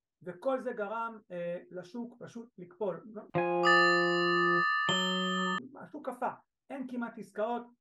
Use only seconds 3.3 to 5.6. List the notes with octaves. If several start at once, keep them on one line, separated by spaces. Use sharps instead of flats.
F3 G#5
D6 D#6 A6
F#3 G7